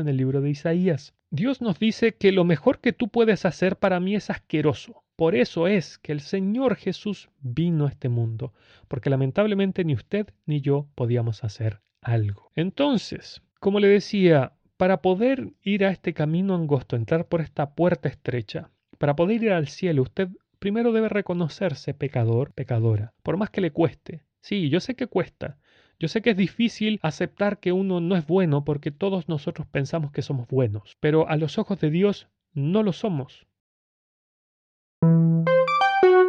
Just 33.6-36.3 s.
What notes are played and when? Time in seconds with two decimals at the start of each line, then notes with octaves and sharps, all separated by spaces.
35.02 E3
35.47 C5
35.68 D6
35.81 G5
36.03 F#4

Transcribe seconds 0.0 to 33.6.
en el libro de Isaías. Dios nos dice que lo mejor que tú puedes hacer para mí es asqueroso. Por eso es que el Señor Jesús vino a este mundo, porque lamentablemente ni usted ni yo podíamos hacer algo. Entonces, como le decía, para poder ir a este camino angosto, entrar por esta puerta estrecha, para poder ir al cielo, usted primero debe reconocerse pecador, pecadora, por más que le cueste. Sí, yo sé que cuesta, yo sé que es difícil aceptar que uno no es bueno porque todos nosotros pensamos que somos buenos, pero a los ojos de Dios no lo somos.